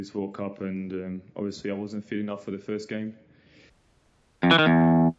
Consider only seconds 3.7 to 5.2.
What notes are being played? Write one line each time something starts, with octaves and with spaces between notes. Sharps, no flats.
F2
E3
D#3
E2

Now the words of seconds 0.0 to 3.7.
this World Cup. And um, obviously, I wasn't fit enough for the first game,